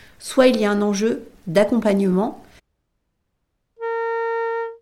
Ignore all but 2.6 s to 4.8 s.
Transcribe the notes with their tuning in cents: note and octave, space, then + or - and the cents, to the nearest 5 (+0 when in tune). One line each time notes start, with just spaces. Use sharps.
A#4 -25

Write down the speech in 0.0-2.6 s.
soit il y a un enjeu d'accompagnement,